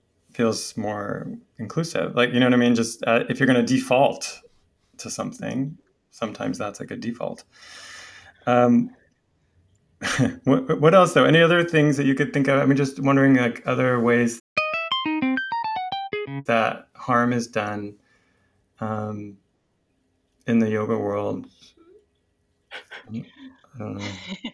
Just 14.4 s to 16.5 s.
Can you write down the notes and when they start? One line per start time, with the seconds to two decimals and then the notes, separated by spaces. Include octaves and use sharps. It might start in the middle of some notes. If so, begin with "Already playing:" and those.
14.58 D#5
14.74 E5
14.92 C6
15.06 D#4
15.22 C4
15.37 G6
15.52 A#5
15.64 A5
15.76 F#5
15.92 G5
16.13 G#4
16.27 C#3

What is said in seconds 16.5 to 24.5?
that harm is done um, in the yoga world. I.